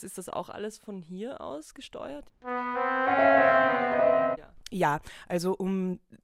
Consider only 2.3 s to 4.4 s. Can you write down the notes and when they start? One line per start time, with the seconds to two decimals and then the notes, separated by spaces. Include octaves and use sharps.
2.45 B3
2.76 C4
3.07 C#4 F#5
3.18 E5
3.22 F5
3.38 C4 E5
3.69 B3
3.92 D#5
3.99 C4 E5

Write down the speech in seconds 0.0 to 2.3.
Ist das auch alles von hier aus gesteuert?